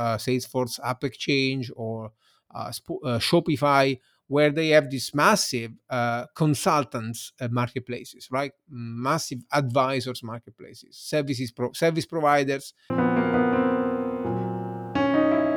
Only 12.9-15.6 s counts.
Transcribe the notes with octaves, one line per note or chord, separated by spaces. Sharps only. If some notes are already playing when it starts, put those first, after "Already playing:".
Already playing: A#2 F3 C4
B3
A#3
B3
C4
A#2 F#3
C#4
D#4
E4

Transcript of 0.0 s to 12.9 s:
Salesforce AppExchange, or Sp- Shopify, where they have these massive consultants marketplaces, right? Massive advisors marketplaces, services pro- service providers